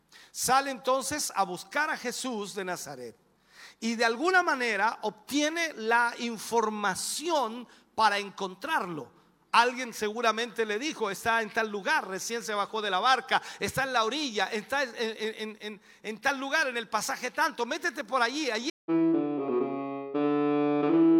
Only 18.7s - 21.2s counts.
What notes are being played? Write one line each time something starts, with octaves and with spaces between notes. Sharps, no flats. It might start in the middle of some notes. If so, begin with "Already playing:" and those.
E3
D3
C#3
B2
C#3
D3
D3
E3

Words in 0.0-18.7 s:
Sale entonces a buscar a Jesús de Nazaret y de alguna manera obtiene la información para encontrarlo. Alguien seguramente le dijo, está en tal lugar, recién se bajó de la barca, está en la orilla, está en, tal lugar, en el pasaje tanto, métete por allí, allí